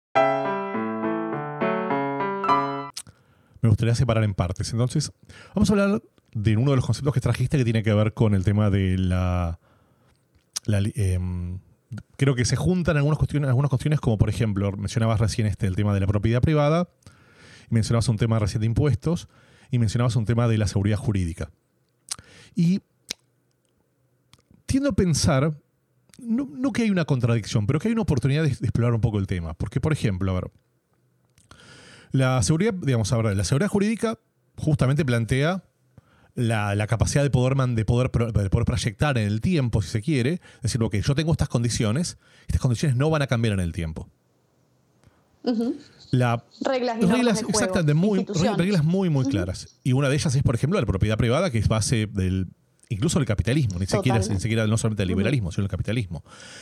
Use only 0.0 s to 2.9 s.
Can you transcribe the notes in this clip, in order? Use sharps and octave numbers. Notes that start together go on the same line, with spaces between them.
C#3 E5 G5
G3
A2
E3 A3
D3
F#3 A3
C#3
G3
E6
C#3 B5 D6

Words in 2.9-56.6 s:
me gustaría separar en partes. Entonces, vamos a hablar de uno de los conceptos que trajiste que tiene que ver con el tema de la... Em, creo que se juntan algunas cuestiones, algunas cuestiones como por ejemplo, mencionabas recién este, el tema de la propiedad privada, mencionabas un tema recién de impuestos, y mencionabas un tema de la seguridad jurídica. Y tiendo a pensar no, que hay una contradicción, pero que hay una oportunidad de, explorar un poco el tema. Porque, por ejemplo, a la seguridad, digamos, a la seguridad jurídica justamente plantea la, capacidad de poder, de, poder, de poder proyectar en el tiempo, si se quiere, decir, ok, yo tengo estas condiciones, estas condiciones no van a cambiar en el tiempo. la, reglas, reglas exactamente, muy, reglas muy, muy claras. Y una de ellas es, por ejemplo, la propiedad privada, que es base del incluso el capitalismo, ni siquiera, ni siquiera no solamente el liberalismo, sino el capitalismo.